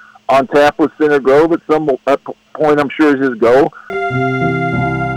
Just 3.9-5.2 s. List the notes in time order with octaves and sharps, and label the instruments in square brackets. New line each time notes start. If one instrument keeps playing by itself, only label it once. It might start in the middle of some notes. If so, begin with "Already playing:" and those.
Already playing: [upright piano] G3 [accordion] F5
[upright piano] C3
E3
C2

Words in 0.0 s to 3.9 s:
on tap with Center Grove at some point. I'm sure is his goal.